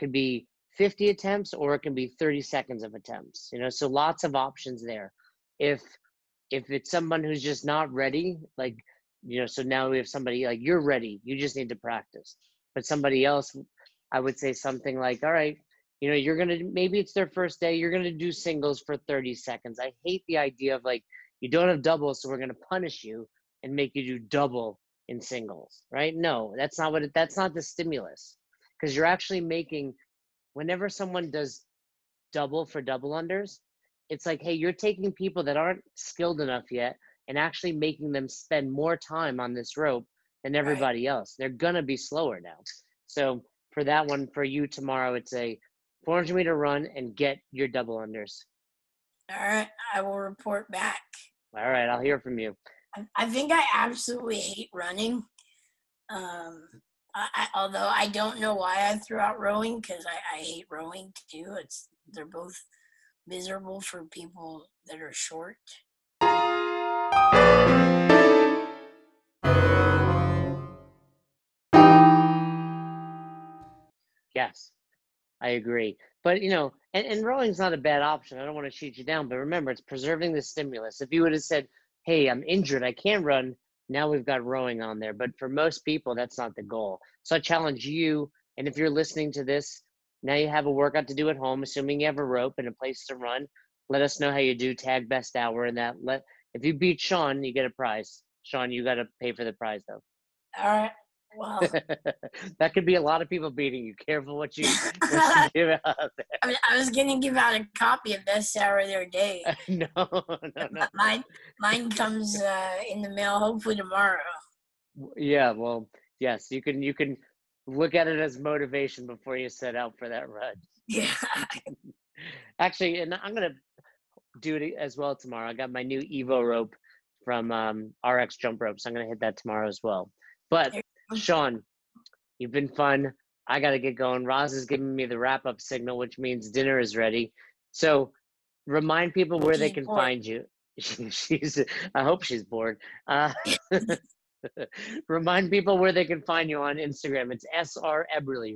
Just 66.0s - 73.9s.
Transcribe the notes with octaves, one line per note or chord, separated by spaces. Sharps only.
F4 G#4 A#5
G5 D#6
A#1 G#4 B4 D5
F3 C4
C#4 D#4 E4 A4 D5 A5
F#1 F#2 D#3 F#3 B3
F3
E3 D#4 G4 G5